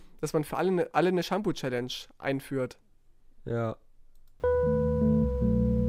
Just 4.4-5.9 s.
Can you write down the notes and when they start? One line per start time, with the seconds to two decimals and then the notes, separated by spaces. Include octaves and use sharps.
4.43 D#2 B4
4.63 D#3 A3
4.83 D#2
5.01 D#3 A3
5.22 C2
5.41 B2 F#3 A3
5.61 C2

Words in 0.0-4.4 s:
Dass man für alle, ne, alle eine Shampoo-Challenge einführt. Ja.